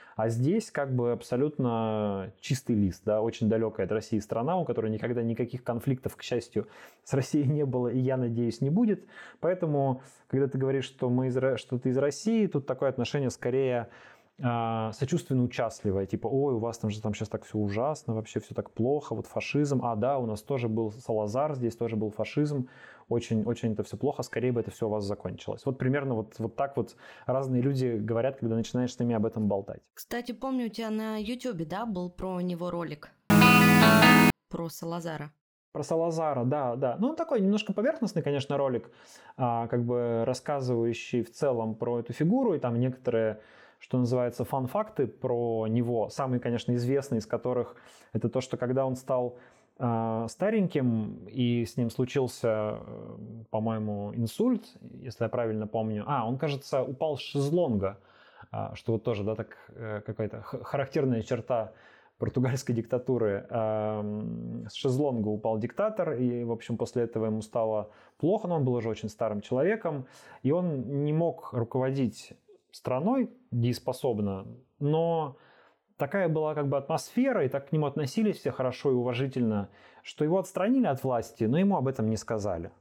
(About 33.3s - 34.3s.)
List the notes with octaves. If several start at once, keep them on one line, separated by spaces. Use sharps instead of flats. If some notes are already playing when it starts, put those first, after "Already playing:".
Already playing: G#2 E3 G#3
B3
B3
A3 C#4
G#2 E3 G#3 B3 D#4